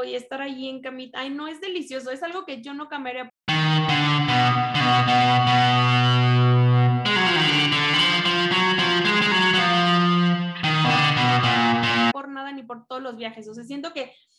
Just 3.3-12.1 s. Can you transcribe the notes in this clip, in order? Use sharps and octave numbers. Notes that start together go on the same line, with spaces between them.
D#3
D3
B2
D3
B2
B2
B2
G#3
F#3
F3
D#3
D3
D3
D#3
F3
F3
F#3
F3
G#3
G#3
F#3
F#3
F3
D#3
B2
D3
B2
A#2
A#2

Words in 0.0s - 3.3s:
y estar ahí en camita, ay, no es delicioso, es algo que yo no cambiaría